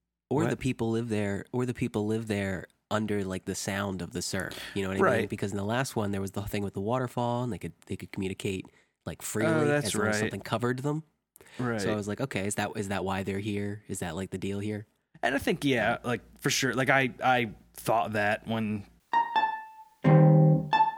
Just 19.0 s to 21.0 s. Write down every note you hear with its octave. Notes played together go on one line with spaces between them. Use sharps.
A#5
A5
D#2 D#3 G3 C4
A5